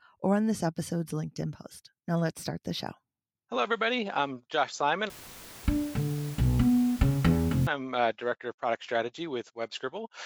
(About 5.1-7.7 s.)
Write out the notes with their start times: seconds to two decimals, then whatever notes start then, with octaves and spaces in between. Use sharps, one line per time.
5.68 D4
5.95 D3
6.38 B1
6.59 B3
7.01 C#3
7.24 E2
7.51 F1